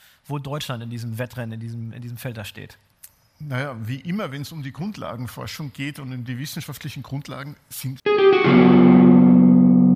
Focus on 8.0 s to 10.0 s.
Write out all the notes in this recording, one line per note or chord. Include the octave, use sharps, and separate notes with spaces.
G#4
G4
F#4
C#3 F#3 B3 F4